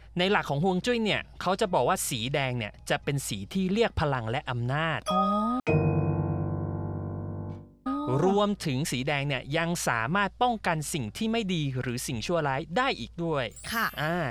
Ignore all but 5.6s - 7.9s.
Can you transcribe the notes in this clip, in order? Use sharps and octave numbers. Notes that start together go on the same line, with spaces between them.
G1 D#2 E3 A#4 D#7